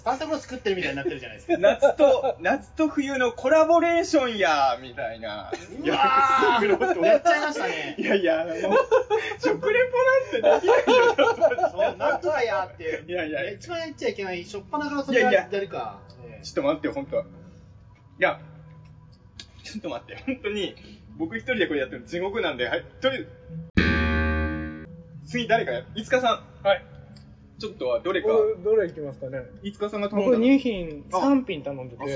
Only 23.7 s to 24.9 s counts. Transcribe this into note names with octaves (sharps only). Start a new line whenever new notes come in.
D#2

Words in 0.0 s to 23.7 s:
サンタクロース食ってるみたいになってるじゃないですか。夏と、夏と冬のコラボレーションやみたいな。いやーやっちゃいましたねい。やいや、あの、食レポなんてできないよ、そう、なんとかやって。いやいや一番やっちゃいけない。しょっぱなからそれやいやいやるか。えちょっと待ってよ、本当いや、ちょっと待って、本当に、僕一人でこれやってるの地獄なんで、はい、とりあえず、